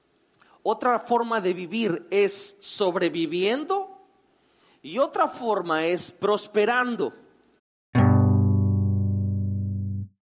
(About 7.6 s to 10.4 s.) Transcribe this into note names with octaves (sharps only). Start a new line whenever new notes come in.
G2 B2